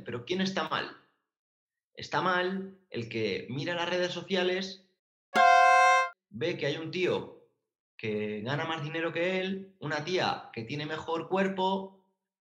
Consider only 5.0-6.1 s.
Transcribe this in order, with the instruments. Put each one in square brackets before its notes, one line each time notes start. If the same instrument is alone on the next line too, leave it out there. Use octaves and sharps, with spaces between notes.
[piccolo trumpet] C5 [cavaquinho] F5 [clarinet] F#5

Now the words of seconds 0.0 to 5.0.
Pero ¿quién está mal? Está mal el que mira las redes sociales,